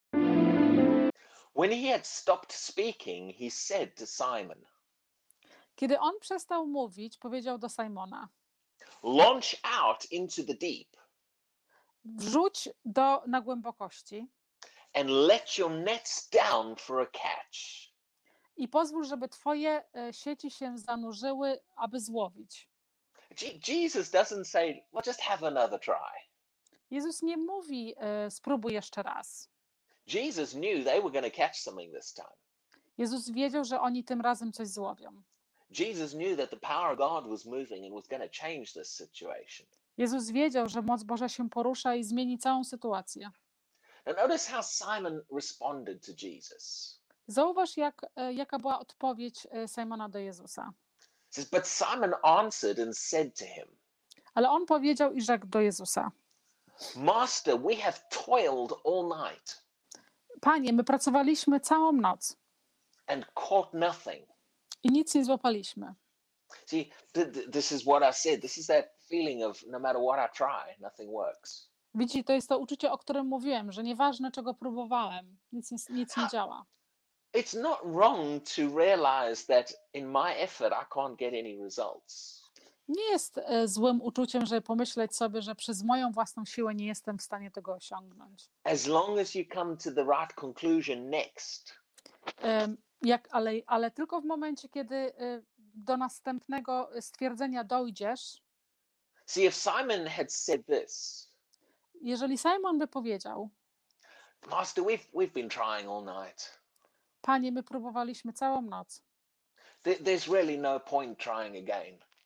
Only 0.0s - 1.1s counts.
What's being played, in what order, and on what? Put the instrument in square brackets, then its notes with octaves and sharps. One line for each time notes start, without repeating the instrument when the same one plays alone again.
[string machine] A2 F3 B3 F4 [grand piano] D4
[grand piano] E4
D4
[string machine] A3 E4 [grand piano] C4